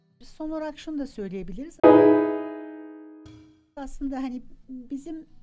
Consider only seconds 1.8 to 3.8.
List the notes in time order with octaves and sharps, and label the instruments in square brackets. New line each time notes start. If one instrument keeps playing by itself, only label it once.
[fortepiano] D#4 E4 G#4 B4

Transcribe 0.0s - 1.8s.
son olarak şunu da söyleyebiliriz.